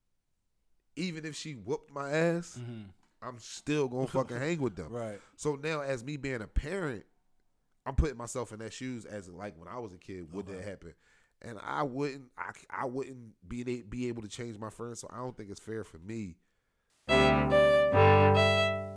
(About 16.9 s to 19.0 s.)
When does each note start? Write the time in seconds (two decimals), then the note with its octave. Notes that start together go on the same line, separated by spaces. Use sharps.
17.09 D2 C3 G3 E5
17.51 D5
17.93 G2 D3 G3
18.35 E5